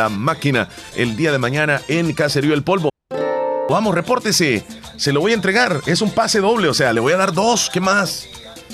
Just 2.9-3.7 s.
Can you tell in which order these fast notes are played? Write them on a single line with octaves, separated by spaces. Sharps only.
C4 A4 D4 A#4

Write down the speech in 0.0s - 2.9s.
la máquina el día de mañana en Caserío El Polvo.